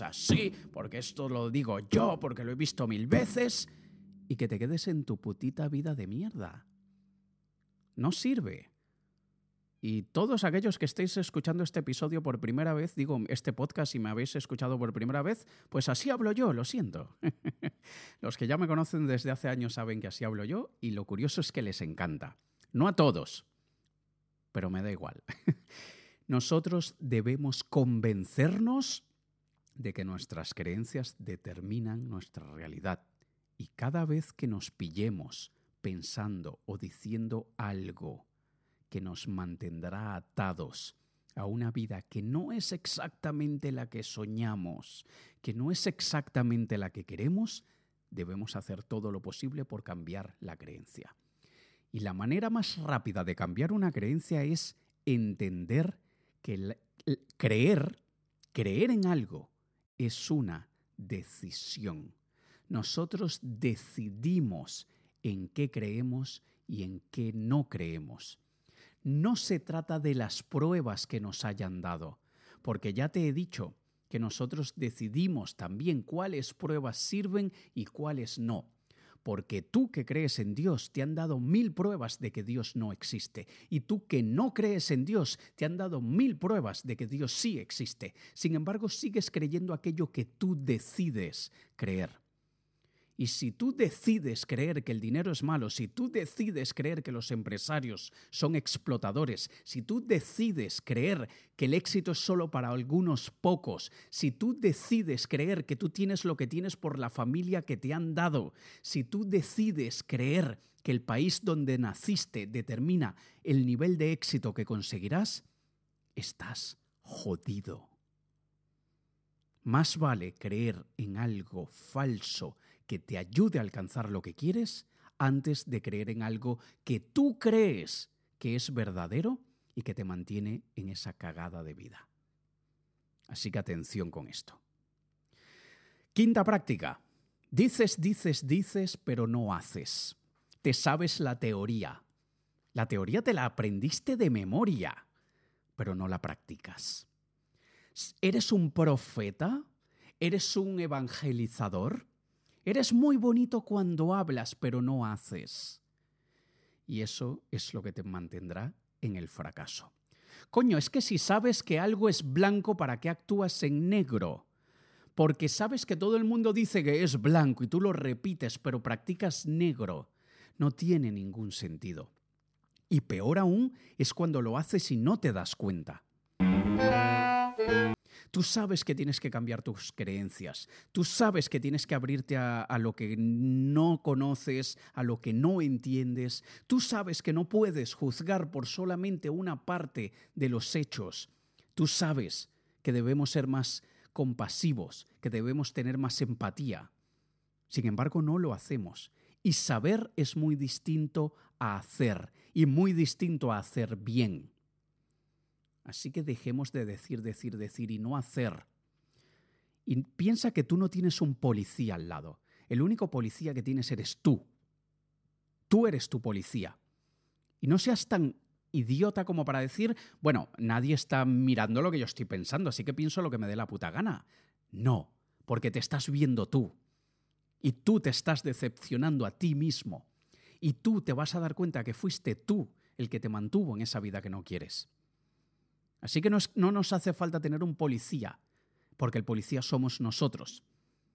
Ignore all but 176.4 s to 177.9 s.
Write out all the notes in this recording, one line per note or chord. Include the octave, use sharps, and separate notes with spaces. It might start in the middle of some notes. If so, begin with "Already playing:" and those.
F#2
G2
G#2
A2 C4
A#2 B3
A3
A2 A#3